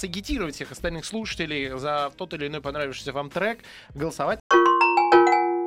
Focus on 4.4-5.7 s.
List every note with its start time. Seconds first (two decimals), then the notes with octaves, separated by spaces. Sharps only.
4.51 F4 A#4 C#5 C#6
4.66 C6
4.81 A#5
4.97 G#5
5.12 F4 A#4 C#5 G#5
5.27 F#5
5.32 G#5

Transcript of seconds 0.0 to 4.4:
сагитировать всех остальных слушателей за тот или иной понравившийся вам трек. Голосовать,